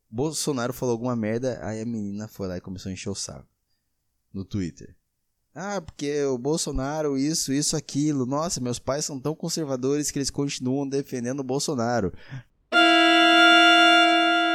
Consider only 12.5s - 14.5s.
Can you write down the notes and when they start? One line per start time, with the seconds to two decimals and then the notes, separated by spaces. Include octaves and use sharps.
12.74 E4 F5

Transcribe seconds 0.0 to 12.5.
Bolsonaro falou alguma merda, aí a menina foi lá e começou a encher o saco. No Twitter. Ah, porque o Bolsonaro, isso, isso, aquilo. Nossa, meus pais são tão conservadores que eles continuam defendendo o Bolsonaro.